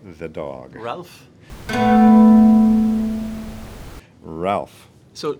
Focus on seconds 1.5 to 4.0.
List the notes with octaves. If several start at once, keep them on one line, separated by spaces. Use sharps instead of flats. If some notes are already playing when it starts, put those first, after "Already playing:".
A3 B3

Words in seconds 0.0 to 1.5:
the dog. Ralph.